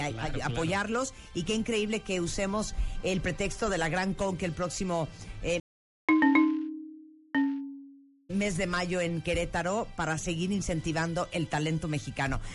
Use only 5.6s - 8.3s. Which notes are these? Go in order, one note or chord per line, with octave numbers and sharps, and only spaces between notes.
D#4
C#4
D#4
C#4